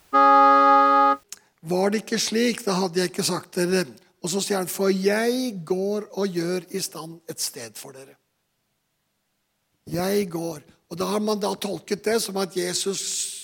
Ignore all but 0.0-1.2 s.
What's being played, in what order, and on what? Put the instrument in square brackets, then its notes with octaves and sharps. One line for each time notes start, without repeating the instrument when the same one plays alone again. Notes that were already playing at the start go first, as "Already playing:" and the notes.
[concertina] C#4 G#4